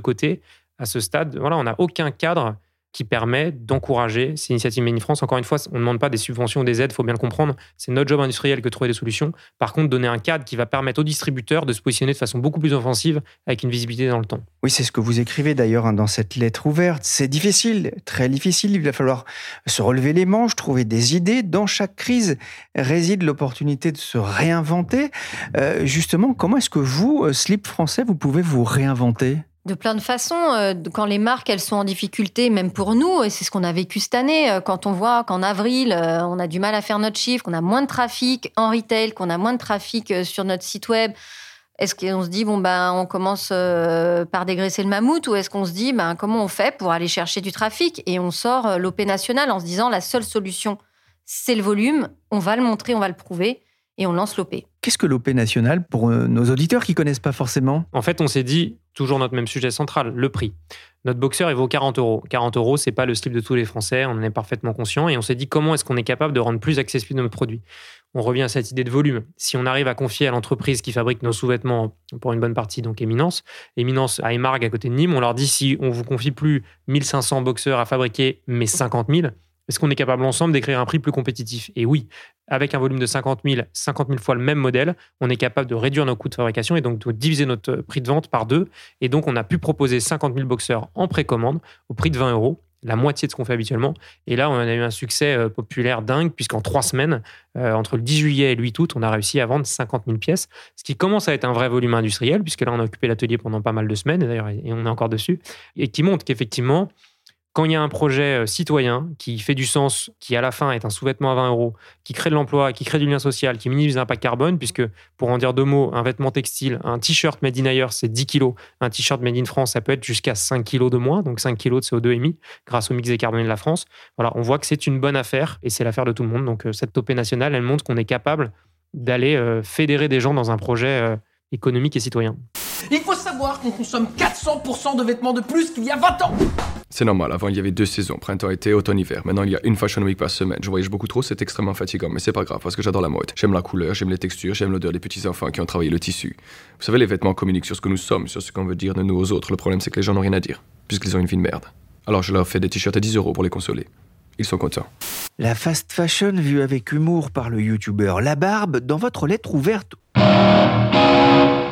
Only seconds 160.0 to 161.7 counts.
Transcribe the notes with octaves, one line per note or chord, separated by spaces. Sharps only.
A#2 G3 D#4 F4 D#5
C#4 F4 B4 D#5 G#5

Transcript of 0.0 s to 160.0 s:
côtés. À ce stade, voilà, on n'a aucun cadre qui permet d'encourager ces initiatives Made in France. Encore une fois, on ne demande pas des subventions ou des aides, il faut bien le comprendre. C'est notre job industriel que de trouver des solutions. Par contre, donner un cadre qui va permettre aux distributeurs de se positionner de façon beaucoup plus offensive avec une visibilité dans le temps. Oui, c'est ce que vous écrivez d'ailleurs hein, dans cette lettre ouverte. C'est difficile, très difficile. Il va falloir se relever les manches, trouver des idées. Dans chaque crise réside l'opportunité de se réinventer. Euh, justement, comment est-ce que vous, euh, Slip français, vous pouvez vous réinventer? De plein de façons. Euh, quand les marques, elles sont en difficulté, même pour nous, et c'est ce qu'on a vécu cette année, euh, quand on voit qu'en avril, euh, on a du mal à faire notre chiffre, qu'on a moins de trafic en retail, qu'on a moins de trafic sur notre site web, est-ce qu'on se dit, bon, ben, on commence par dégraisser le mammouth, ou est-ce qu'on se dit, ben, comment on fait pour aller chercher du trafic? Et on sort l'OP national en se disant, la seule solution, c'est le volume, on va le montrer, on va le prouver, et on lance l'OP. Qu'est-ce que l'OP national pour nos auditeurs qui connaissent pas forcément? En fait, on s'est dit, toujours notre même sujet central, le prix. Notre boxeur, vaut 40 euros. 40 euros, c'est pas le slip de tous les Français, on en est parfaitement conscient. Et on s'est dit comment est-ce qu'on est capable de rendre plus accessible notre produit. On revient à cette idée de volume. Si on arrive à confier à l'entreprise qui fabrique nos sous-vêtements pour une bonne partie, donc Éminence, Éminence à Emargue à côté de Nîmes, on leur dit si on vous confie plus 1500 boxeurs à fabriquer, mais 50 000, est-ce qu'on est capable ensemble d'écrire un prix plus compétitif? Et oui, avec un volume de 50 000, 50 000 fois le même modèle, on est capable de réduire nos coûts de fabrication et donc de diviser notre prix de vente par deux. Et donc, on a pu proposer 50 000 boxeurs en précommande au prix de 20 euros la moitié de ce qu'on fait habituellement. Et là, on a eu un succès euh, populaire dingue, puisqu'en trois semaines, euh, entre le 10 juillet et le 8 août, on a réussi à vendre 50 000 pièces, ce qui commence à être un vrai volume industriel, puisque là, on a occupé l'atelier pendant pas mal de semaines, d'ailleurs, et on est encore dessus, et qui montre qu'effectivement, quand il y a un projet euh, citoyen qui fait du sens, qui à la fin est un sous-vêtement à 20 euros, qui crée de l'emploi, qui crée du lien social, qui minimise l'impact carbone, puisque pour en dire deux mots, un vêtement textile, un t-shirt made in ailleurs, c'est 10 kilos. Un t-shirt made in France, ça peut être jusqu'à 5 kilos de moins, donc 5 kilos de CO2 émis grâce au mix décarboné de la France. Voilà, on voit que c'est une bonne affaire et c'est l'affaire de tout le monde. Donc euh, cette topée nationale, elle montre qu'on est capable d'aller euh, fédérer des gens dans un projet économique et citoyen. Il faut savoir qu'on consomme 400% de vêtements de plus qu'il y a 20 ans c'est normal, avant il y avait deux saisons, printemps-été, automne-hiver. Maintenant il y a une Fashion Week par semaine. Je voyage beaucoup trop, c'est extrêmement fatigant, mais c'est pas grave parce que j'adore la mode. J'aime la couleur, j'aime les textures, j'aime l'odeur des petits enfants qui ont travaillé le tissu. Vous savez, les vêtements communiquent sur ce que nous sommes, sur ce qu'on veut dire de nous aux autres. Le problème c'est que les gens n'ont rien à dire, puisqu'ils ont une vie de merde. Alors je leur fais des t-shirts à 10 euros pour les consoler. Ils sont contents. La fast fashion vue avec humour par le youtubeur La Barbe, dans votre lettre ouverte